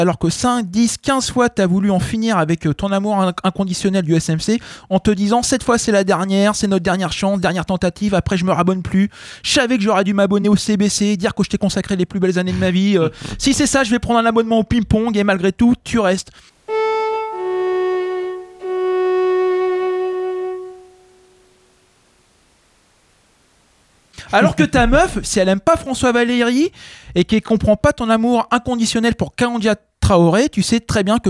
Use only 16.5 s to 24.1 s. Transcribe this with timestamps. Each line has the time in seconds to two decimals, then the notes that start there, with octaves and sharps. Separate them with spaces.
16.71 A4
17.37 F#4
18.65 F#4